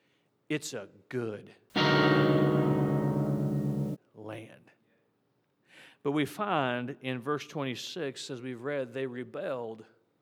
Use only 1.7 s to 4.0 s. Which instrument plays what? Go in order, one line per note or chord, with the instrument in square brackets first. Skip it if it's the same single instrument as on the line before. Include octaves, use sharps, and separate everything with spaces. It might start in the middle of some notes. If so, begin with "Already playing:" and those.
[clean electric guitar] C#2 D3 F#3 D#4 A#4